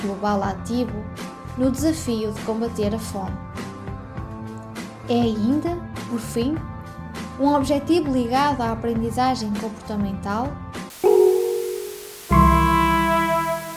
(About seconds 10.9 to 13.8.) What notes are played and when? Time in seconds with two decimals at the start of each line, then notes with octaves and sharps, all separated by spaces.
11.04 F#4 G#4 A#4
12.31 C2 D#3 E3 G3 E4 C6 C#6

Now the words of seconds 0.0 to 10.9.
global ativo no desafio de combater a fome. É ainda, por fim, um objetivo ligado à aprendizagem comportamental,